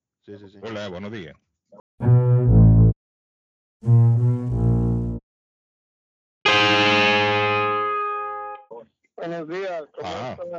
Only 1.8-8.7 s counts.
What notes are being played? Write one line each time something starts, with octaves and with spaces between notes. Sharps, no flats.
B2
A1
A#2
B2
A#1
G#4 C5